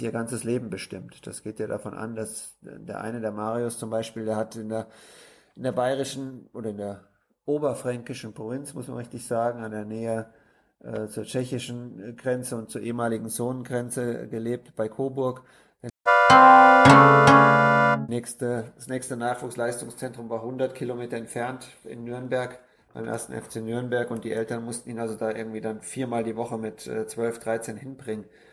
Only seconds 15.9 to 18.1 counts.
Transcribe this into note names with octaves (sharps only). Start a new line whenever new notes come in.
B4 D5 F5
C4
C#3 A3
C#4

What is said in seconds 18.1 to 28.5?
nächste, das nächste Nachwuchsleistungszentrum war 100 Kilometer entfernt in Nürnberg, beim ersten FC Nürnberg und die Eltern mussten ihn also da irgendwie dann viermal die Woche mit äh, 12, 13 hinbringen.